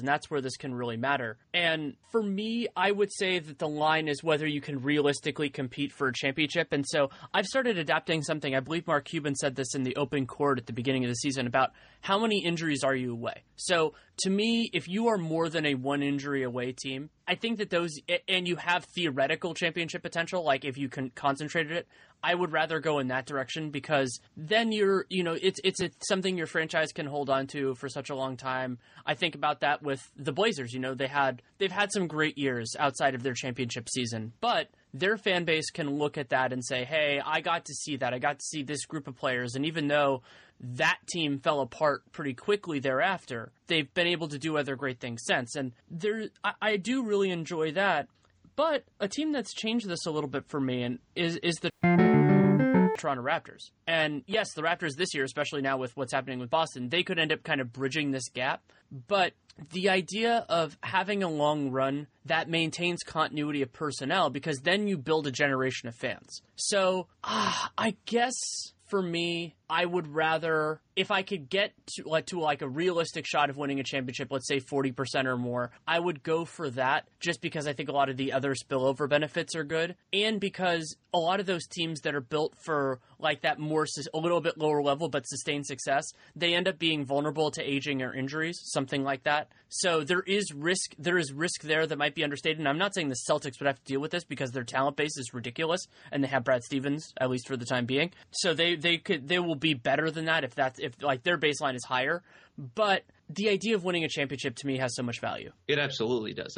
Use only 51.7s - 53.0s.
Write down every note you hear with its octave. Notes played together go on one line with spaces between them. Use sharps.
F3 F4
A3 F#4
D3
G3
D3
C4
F#3 A4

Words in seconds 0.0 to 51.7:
And that's where this can really matter. And for me, I would say that the line is whether you can realistically compete for a championship. And so I've started adapting something. I believe Mark Cuban said this in the open court at the beginning of the season about how many injuries are you away? So to me, if you are more than a one injury away team, I think that those, and you have theoretical championship potential, like if you can concentrate it, I would rather go in that direction because then you're, you know, it's it's a, something your franchise can hold on to for such a long time. I think about that with the Blazers. You know, they had they've had some great years outside of their championship season, but their fan base can look at that and say, "Hey, I got to see that. I got to see this group of players." And even though that team fell apart pretty quickly thereafter, they've been able to do other great things since. And there, I, I do really enjoy that. But a team that's changed this a little bit for me and is is the